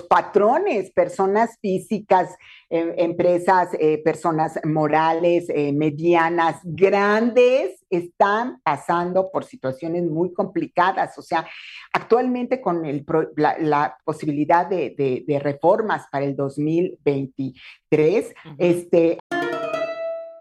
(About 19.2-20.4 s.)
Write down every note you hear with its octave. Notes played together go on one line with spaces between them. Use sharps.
F4
A#4
E5
D#5
E5